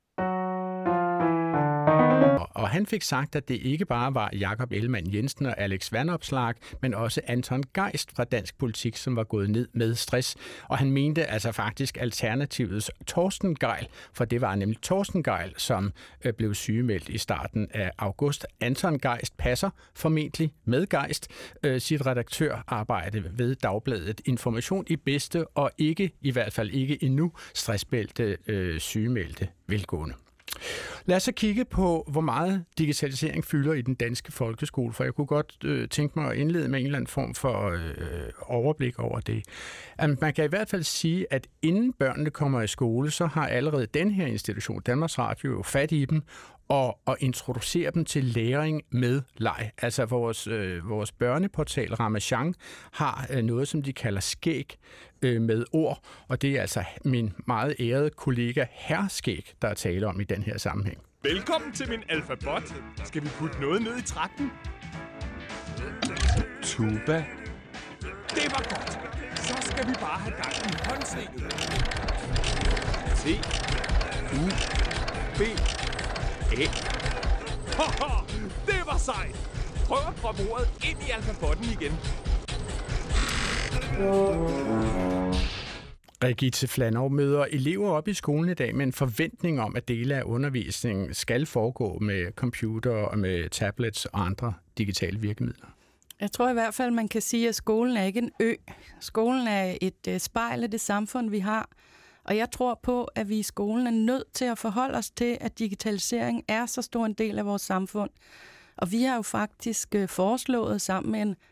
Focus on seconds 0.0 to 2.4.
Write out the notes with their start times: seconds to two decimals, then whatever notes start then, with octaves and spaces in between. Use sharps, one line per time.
0.18 F#3 F#4
0.86 F3 F4
1.20 E3 E4
1.53 D3 D4
1.87 D#3 D#4
1.99 B3
2.10 C4
2.21 C#3 C#4